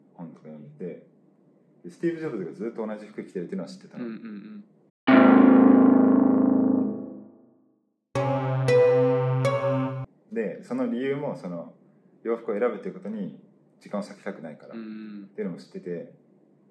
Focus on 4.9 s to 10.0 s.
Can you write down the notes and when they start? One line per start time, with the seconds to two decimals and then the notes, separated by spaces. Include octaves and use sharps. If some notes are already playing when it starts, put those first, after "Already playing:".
5.08 G#2 C3
8.15 C3 C#4
8.68 B4
9.45 C#5